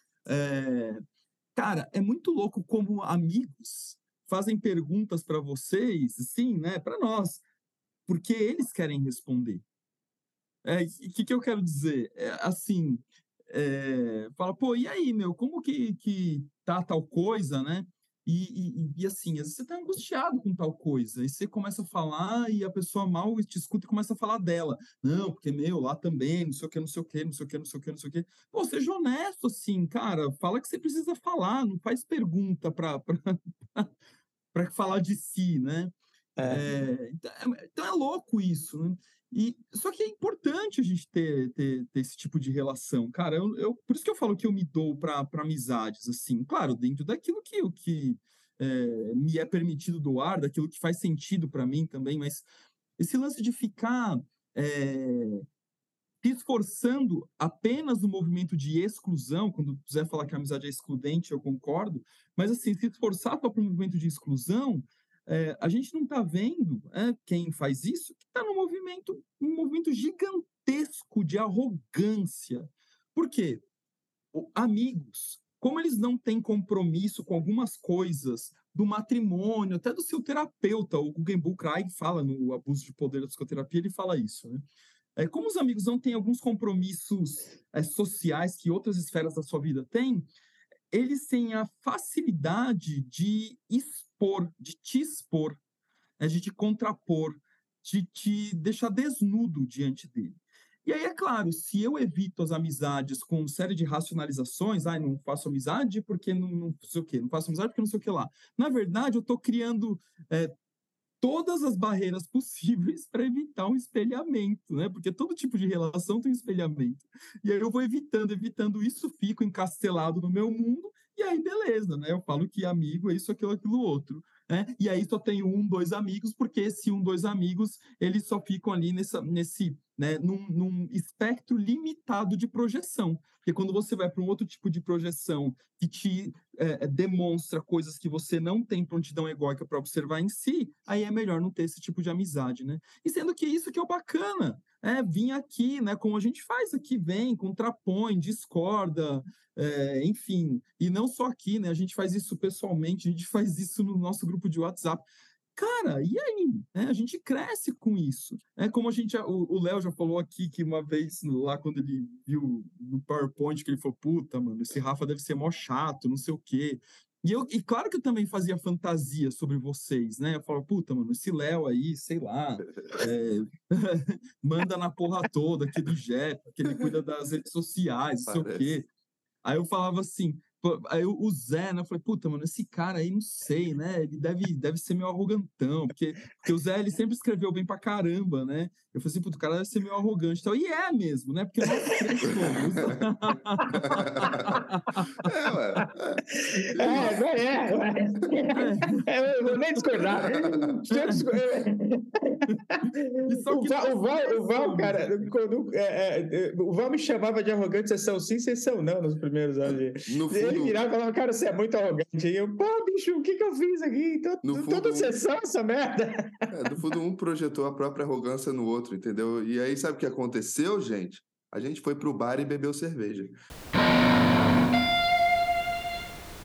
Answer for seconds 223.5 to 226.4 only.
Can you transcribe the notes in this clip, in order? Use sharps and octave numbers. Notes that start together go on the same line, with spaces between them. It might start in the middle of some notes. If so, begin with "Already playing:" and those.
D3 F3 B3 D#5
F5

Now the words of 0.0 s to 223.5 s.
É, Cara, é muito louco como amigos fazem perguntas para vocês, sim, né, para nós, porque eles querem responder. É, o que, que eu quero dizer? É, assim, é, fala, pô, e aí, meu, como que, que tá tal coisa, né? E, e, e, assim, às vezes você está angustiado com tal coisa, e você começa a falar e a pessoa mal te escuta e começa a falar dela. Não, porque, meu, lá também, não sei o que, não sei o que, não sei o que, não sei o que, não sei o que. Pô, seja honesto, assim, cara, fala que você precisa falar, não faz pergunta para falar de si, né? É. É, então, é, então é louco isso, né? E, só que é importante a gente ter, ter, ter esse tipo de relação, cara. Eu, eu, por isso que eu falo que eu me dou para amizades, assim, claro, dentro daquilo que, o que é, me é permitido doar, daquilo que faz sentido para mim também, mas esse lance de ficar é, esforçando apenas no movimento de exclusão, quando quiser falar que a amizade é excludente, eu concordo, mas assim, se esforçar para o movimento de exclusão, é, a gente não está vendo é, quem faz isso, que está no movimento, um movimento gigantesco de arrogância. Por quê? Amigos, como eles não têm compromisso com algumas coisas do matrimônio, até do seu terapeuta, o Guggenbuch Craig fala no Abuso de Poder da Psicoterapia, ele fala isso, né? É, como os amigos não têm alguns compromissos é, sociais que outras esferas da sua vida têm, eles têm a facilidade de expor, de te expor, né, de te contrapor, de te deixar desnudo diante dele. E aí, é claro, se eu evito as amizades com uma série de racionalizações, ah, não faço amizade porque não, não sei o quê, não faço amizade porque não sei o que lá. Na verdade, eu estou criando é, todas as barreiras possíveis para evitar um espelhamento, né? Porque todo tipo de relação tem um espelhamento. E aí eu vou evitando, evitando isso, fico encastelado no meu mundo, e aí beleza, né? Eu falo que amigo é isso, aquilo, aquilo outro. Né? E aí só tenho um, dois amigos, porque esse um, dois amigos, eles só ficam ali nessa, nesse né, num, num, espectro limitado de projeção. Porque quando você vai para um outro tipo de projeção que te é, é demonstra coisas que você não tem prontidão egóica para observar em si, aí é melhor não ter esse tipo de amizade, né? E sendo que isso que é o bacana, é vir aqui, né, como a gente faz aqui, vem, contrapõe, discorda, é, enfim. E não só aqui, né? A gente faz isso pessoalmente, a gente faz isso no nosso grupo de WhatsApp cara, e aí? É, a gente cresce com isso. É como a gente, o Léo já falou aqui que uma vez lá quando ele viu no PowerPoint que ele falou, puta, mano, esse Rafa deve ser mó chato, não sei o quê. E, eu, e claro que eu também fazia fantasia sobre vocês, né? Eu falava, puta, mano, esse Léo aí, sei lá, é, manda na porra toda aqui do Jet, que ele cuida das redes sociais, não sei o quê. Aí eu falava assim, Aí o Zé, né? Eu falei, puta, mano, esse cara aí, não sei, né? Ele deve, deve ser meio arrogantão, porque, porque o Zé, ele sempre escreveu bem pra caramba, né? Eu falei assim, puta, o cara deve ser meio arrogante. Então, e é mesmo, né? Porque nós três é, ué. É, é, é, é. Eu vou nem discordar. o, Val, o, Val, o Val, cara, quando, é, é, o Val me chamava de arrogante, sessão sim, sessão não, nos primeiros anos. No fundo, ele virava e falava, cara, você é muito arrogante. E eu, pô, bicho, o que que eu fiz aqui? Tô, no fundo, toda sessão essa merda. É, no fundo, um projetou a própria arrogância no outro, entendeu? E aí, sabe o que aconteceu, gente? A gente foi pro bar e bebeu cerveja.